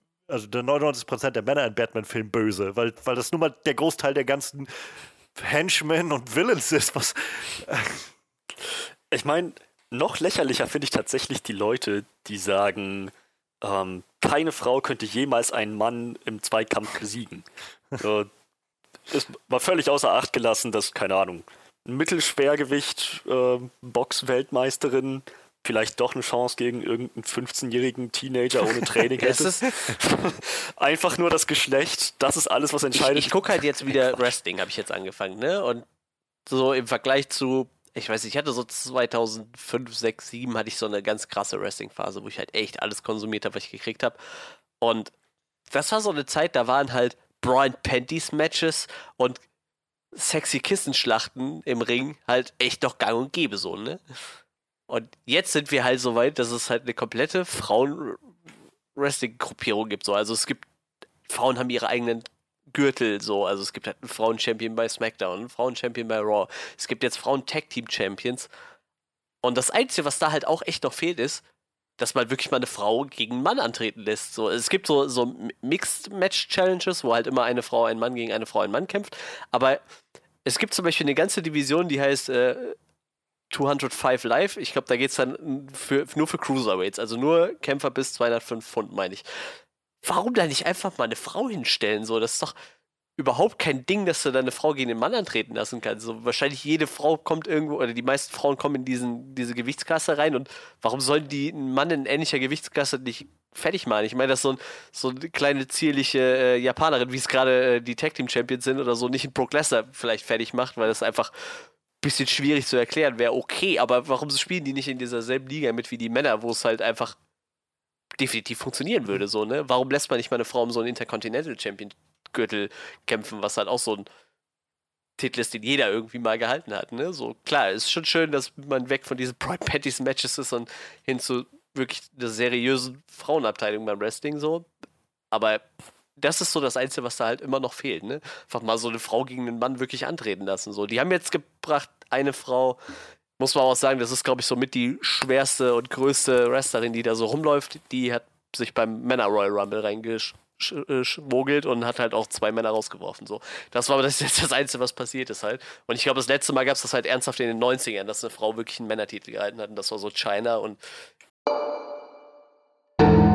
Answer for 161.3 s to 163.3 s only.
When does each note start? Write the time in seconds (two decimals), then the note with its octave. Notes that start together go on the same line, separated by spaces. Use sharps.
161.47 D5
162.99 E1 G#2 D3 E3 D4 A#4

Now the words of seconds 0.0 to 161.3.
also der 99% der Männer in Batman-Filmen böse, weil, weil das nun mal der Großteil der ganzen Henchmen und Villains ist, was. ich meine, noch lächerlicher finde ich tatsächlich die Leute, die sagen, ähm, keine Frau könnte jemals einen Mann im Zweikampf besiegen. So, ist mal völlig außer Acht gelassen, dass, keine Ahnung, ein Mittelschwergewicht, äh, Box-Weltmeisterin vielleicht doch eine Chance gegen irgendeinen 15-jährigen Teenager ohne Training hätte. Einfach nur das Geschlecht, das ist alles, was entscheidet. Ich, ich gucke halt jetzt wieder Wrestling, habe ich jetzt angefangen, ne? Und so im Vergleich zu ich weiß nicht, ich hatte so 2005, 6, 7 hatte ich so eine ganz krasse Wrestling-Phase, wo ich halt echt alles konsumiert habe, was ich gekriegt habe. Und das war so eine Zeit, da waren halt Brian Panties Matches und sexy Kissenschlachten im Ring halt echt doch gang und gäbe so, ne? Und jetzt sind wir halt so weit, dass es halt eine komplette Frauen-Wrestling-Gruppierung gibt. So. Also es gibt, Frauen haben ihre eigenen Gürtel so. Also es gibt halt einen Frauen-Champion bei SmackDown, einen Frauen-Champion bei Raw. Es gibt jetzt Frauen-Tag-Team-Champions. Und das Einzige, was da halt auch echt noch fehlt, ist, dass man wirklich mal eine Frau gegen einen Mann antreten lässt. So, es gibt so, so Mixed-Match-Challenges, wo halt immer eine Frau, ein Mann gegen eine Frau, ein Mann kämpft. Aber es gibt zum Beispiel eine ganze Division, die heißt äh, 205 Live. Ich glaube, da geht es dann für, nur für Cruiserweights, also nur Kämpfer bis 205 Pfund, meine ich warum da nicht einfach mal eine Frau hinstellen? So, das ist doch überhaupt kein Ding, dass du deine Frau gegen den Mann antreten lassen kannst. So, wahrscheinlich jede Frau kommt irgendwo, oder die meisten Frauen kommen in diesen, diese Gewichtsklasse rein und warum sollen die einen Mann in ähnlicher Gewichtsklasse nicht fertig machen? Ich meine, dass so, ein, so eine kleine zierliche äh, Japanerin, wie es gerade äh, die Tag Team Champions sind oder so, nicht einen Brock Lesnar vielleicht fertig macht, weil das einfach ein bisschen schwierig zu erklären wäre, okay, aber warum spielen die nicht in dieser selben Liga mit wie die Männer, wo es halt einfach definitiv funktionieren würde. So, ne? Warum lässt man nicht mal eine Frau um so einen Intercontinental Champion Gürtel kämpfen, was halt auch so ein Titel ist, den jeder irgendwie mal gehalten hat. Ne? So klar, ist schon schön, dass man weg von diesen Pride Panties Matches ist und hin zu wirklich einer seriösen Frauenabteilung beim Wrestling so. Aber das ist so das Einzige, was da halt immer noch fehlt. Ne? Einfach mal so eine Frau gegen einen Mann wirklich antreten lassen. So, die haben jetzt gebracht eine Frau muss man auch sagen, das ist, glaube ich, so mit die schwerste und größte Wrestlerin, die da so rumläuft. Die hat sich beim Männer Royal Rumble reingeschmissen äh, schmuggelt und hat halt auch zwei Männer rausgeworfen. So. Das war das das Einzige, was passiert ist halt. Und ich glaube, das letzte Mal gab es das halt ernsthaft in den 90ern, dass eine Frau wirklich einen Männertitel gehalten hat. Und das war so China und